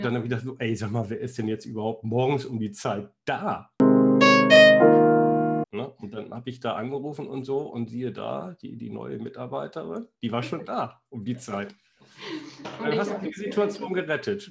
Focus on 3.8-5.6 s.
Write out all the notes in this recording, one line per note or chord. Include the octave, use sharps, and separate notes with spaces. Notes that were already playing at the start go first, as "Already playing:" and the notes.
Already playing: C3 D#3 G#3 C4
C#5
D#5
D#3 A#3 F4